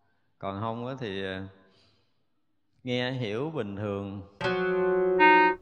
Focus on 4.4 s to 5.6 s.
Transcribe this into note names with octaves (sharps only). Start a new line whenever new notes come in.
F3 F#3
D#4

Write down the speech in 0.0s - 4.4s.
Còn không á thì, nghe hiểu bình thường,